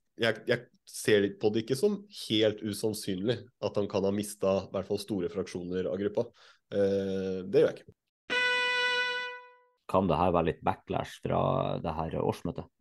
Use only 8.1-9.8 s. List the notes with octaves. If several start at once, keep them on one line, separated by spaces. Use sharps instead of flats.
B4